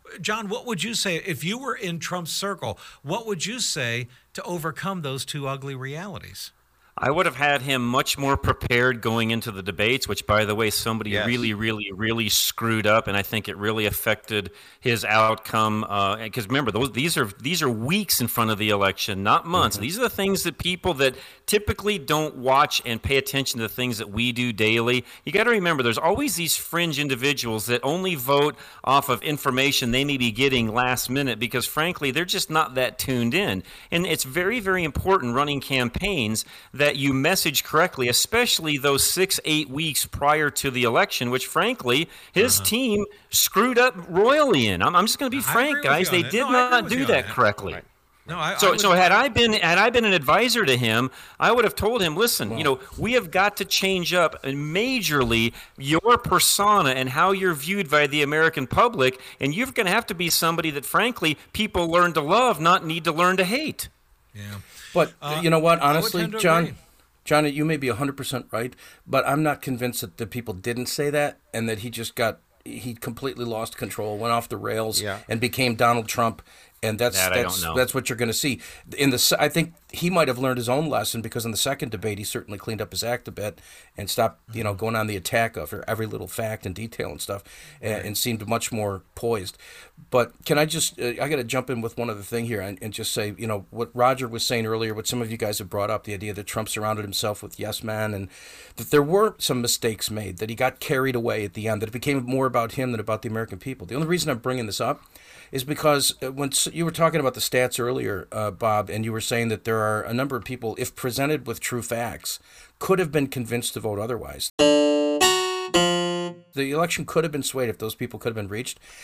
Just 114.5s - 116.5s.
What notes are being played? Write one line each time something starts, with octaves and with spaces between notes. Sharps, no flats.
D3
F#4 A5 A#5
F3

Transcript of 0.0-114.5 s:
John, what would you say if you were in Trump's circle? What would you say to overcome those two ugly realities? I would have had him much more prepared going into the debates, which, by the way, somebody yes. really, really, really screwed up, and I think it really affected his outcome. Because uh, remember, those these are these are weeks in front of the election, not months. Mm-hmm. These are the things that people that typically don't watch and pay attention to the things that we do daily. You got to remember, there's always these fringe individuals that only vote off of information they may be getting last minute because, frankly, they're just not that tuned in. And it's very, very important running campaigns that that you message correctly, especially those six, eight weeks prior to the election, which frankly, his uh-huh. team screwed up royally in. I'm, I'm just going to be frank, guys. They did no, not do that correctly. Right. No, I, so I so had I been had I been an advisor to him, I would have told him, listen, well, you know, we have got to change up majorly your persona and how you're viewed by the American public, and you're going to have to be somebody that, frankly, people learn to love, not need to learn to hate. Yeah. But uh, you know what? Honestly, John, agree. John, you may be 100% right, but I'm not convinced that the people didn't say that and that he just got he completely lost control, went off the rails, yeah. and became Donald Trump and that's that that's that's what you're going to see in the. I think he might have learned his own lesson because in the second debate he certainly cleaned up his act a bit and stopped you know going on the attack of every little fact and detail and stuff and, and seemed much more poised. But can I just uh, I got to jump in with one other thing here and, and, just say you know what Roger was saying earlier, what some of you guys have brought up the idea that Trump surrounded himself with yes men and that there were some mistakes made that he got carried away at the end that it became more about him than about the American people. The only reason I'm bringing this up is because uh, when you were talking about the stats earlier, uh, Bob, and you were saying that there are a number of people, if presented with true facts, could have been convinced to vote otherwise.